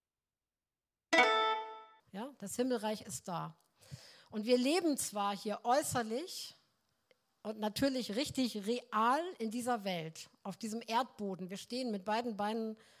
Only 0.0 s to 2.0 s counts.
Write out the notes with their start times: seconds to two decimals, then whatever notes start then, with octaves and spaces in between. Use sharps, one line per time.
1.13 E4
1.18 B3
1.23 A4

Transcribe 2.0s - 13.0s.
Ja, das Himmelreich ist da. Und wir leben zwar hier äußerlich und natürlich richtig real in dieser Welt, auf diesem Erdboden. Wir stehen mit beiden Beinen